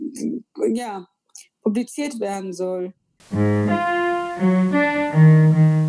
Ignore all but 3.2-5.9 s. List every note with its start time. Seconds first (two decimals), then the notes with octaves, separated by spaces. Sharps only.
3.32 G#2
3.70 F4
4.37 F#3
4.74 D4
5.10 D#3
5.54 D#3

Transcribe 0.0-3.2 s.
ja, publiziert werden soll.